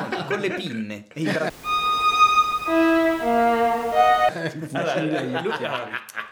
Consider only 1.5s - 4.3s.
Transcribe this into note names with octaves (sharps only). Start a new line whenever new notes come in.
D#6
E4
A#3
D#5 F#5